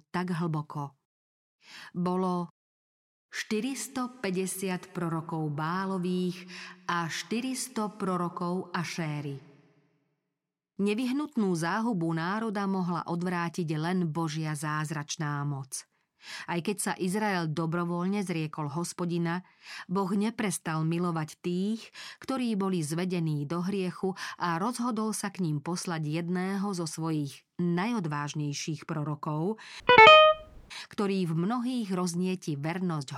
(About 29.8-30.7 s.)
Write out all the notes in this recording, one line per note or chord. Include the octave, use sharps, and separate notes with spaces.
B4
A4
D#5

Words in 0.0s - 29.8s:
tak hlboko. Bolo 450 prorokov Bálových a 400 prorokov Ašéry. Nevyhnutnú záhubu národa mohla odvrátiť len Božia zázračná moc– aj keď sa Izrael dobrovoľne zriekol hospodina, Boh neprestal milovať tých, ktorí boli zvedení do hriechu a rozhodol sa k ním poslať jedného zo svojich najodvážnejších prorokov,